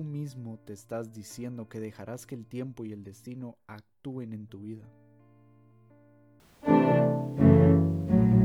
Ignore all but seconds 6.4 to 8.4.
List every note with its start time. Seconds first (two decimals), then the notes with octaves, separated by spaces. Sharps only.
6.67 C3 E3 A3 D4
7.38 F#2 C#3 E3 A3
8.09 A#1 A2 F#3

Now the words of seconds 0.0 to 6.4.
mismo te estás diciendo que dejarás que el tiempo y el destino actúen en tu vida.